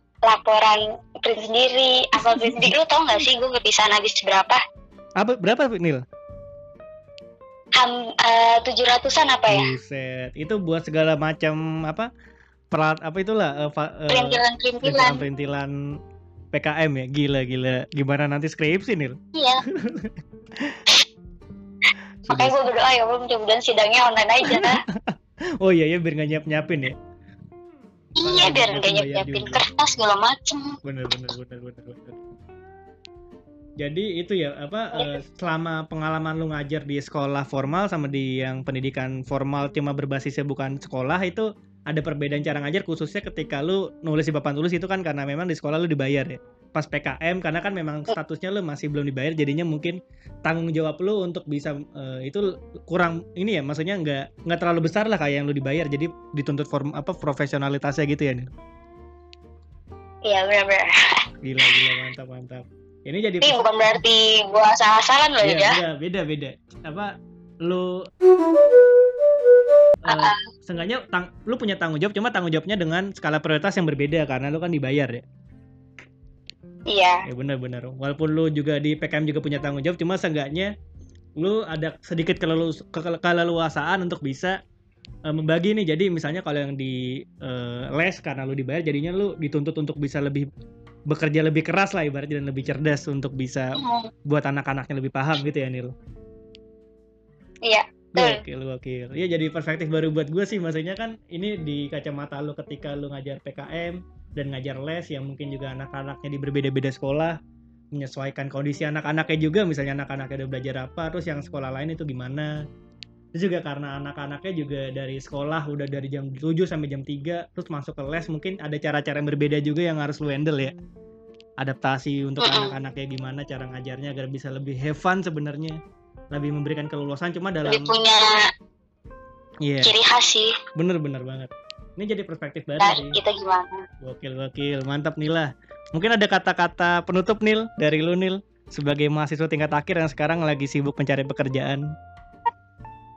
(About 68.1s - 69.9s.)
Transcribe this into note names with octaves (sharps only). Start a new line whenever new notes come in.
F#4
E4
D5
B4
D5
D5
B4
D5